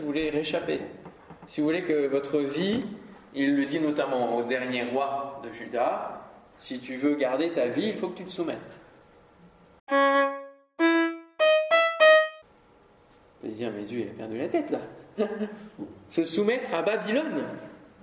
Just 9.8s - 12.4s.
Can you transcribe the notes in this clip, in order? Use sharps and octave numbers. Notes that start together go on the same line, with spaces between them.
C#4
E4
D#5
E5
D#5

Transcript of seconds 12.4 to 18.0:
On dire, mais Dieu, il a perdu la tête là. se soumettre à Babylone.